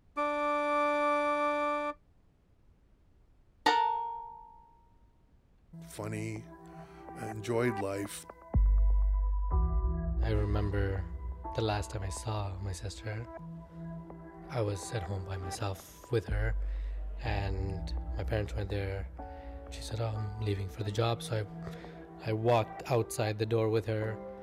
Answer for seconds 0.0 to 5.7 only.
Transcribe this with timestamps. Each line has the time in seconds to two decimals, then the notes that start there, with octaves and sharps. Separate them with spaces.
0.17 D4 D6
3.66 A4 A#4 F#5 A5 A#5